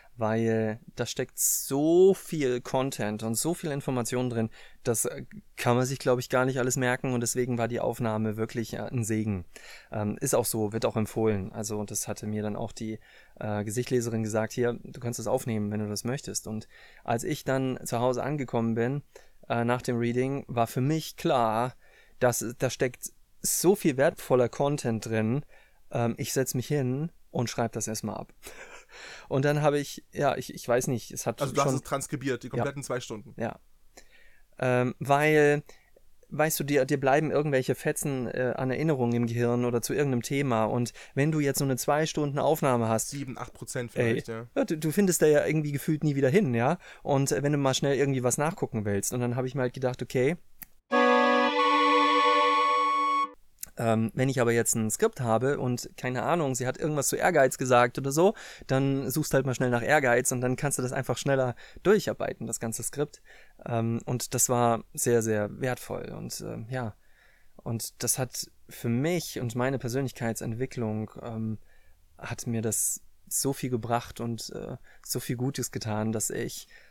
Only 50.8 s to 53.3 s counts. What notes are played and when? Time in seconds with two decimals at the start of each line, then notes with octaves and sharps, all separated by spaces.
50.92 B3 D4 B4 C#5
51.59 C#6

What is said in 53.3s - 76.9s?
ähm, wenn ich aber jetzt ein Skript habe und keine Ahnung, sie hat irgendwas zu Ehrgeiz gesagt oder so, dann suchst halt mal schnell nach Ehrgeiz und dann kannst du das einfach schneller durcharbeiten, das ganze Skript. Ähm, und das war sehr, sehr wertvoll. Und ähm, ja, und das hat für mich und meine Persönlichkeitsentwicklung ähm, hat mir das so viel gebracht und äh, so viel Gutes getan, dass ich,